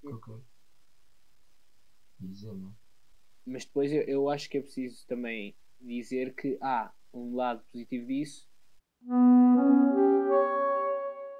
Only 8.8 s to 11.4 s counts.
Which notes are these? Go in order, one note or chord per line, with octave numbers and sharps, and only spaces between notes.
B3
C#4
G4
C#5